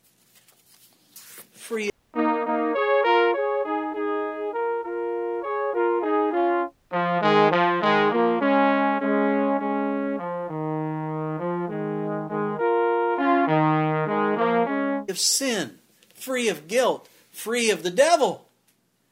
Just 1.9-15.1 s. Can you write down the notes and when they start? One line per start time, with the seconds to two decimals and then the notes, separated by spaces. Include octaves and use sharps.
2.15 A#3 D#4
2.44 A#3 D#4
2.75 G#4 C#5
3.04 F4 A#4
3.34 G#4 C#5
3.64 D#4 G#4
3.93 D#4 G#4
4.53 F4 A#4
4.83 F4 A#4
5.43 G#4 C#5
5.73 F4 A#4
6.02 D#4 G#4
6.32 C#4 F4
6.92 F3
7.21 D#3 G#3
7.51 F3
7.81 D#3 G#3
8.10 F3 A#3
8.40 G#3 C#4
9.00 G#3 C#4
9.60 G#3 C#4
10.19 F3
10.49 D#3
11.39 F3
11.68 D#3 G#3
12.28 D#3 G#3
12.58 F4 A#4
13.18 C#4 F4
13.48 D#3
14.07 D#3 G#3
14.37 F3 A#3
14.66 G#3 C#4